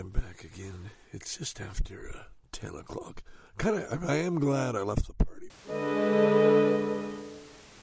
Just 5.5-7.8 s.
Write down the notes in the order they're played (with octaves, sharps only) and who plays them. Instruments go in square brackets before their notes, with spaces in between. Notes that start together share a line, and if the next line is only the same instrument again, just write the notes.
[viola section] D3 G#3 A4 B4 D#5